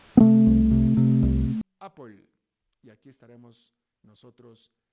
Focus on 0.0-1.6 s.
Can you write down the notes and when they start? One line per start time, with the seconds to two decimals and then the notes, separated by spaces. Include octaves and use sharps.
0.17 B3
0.20 C3 A3
0.46 C2
0.71 C3
0.97 C3
1.23 C2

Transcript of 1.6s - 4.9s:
Apple. Y aquí estaremos nosotros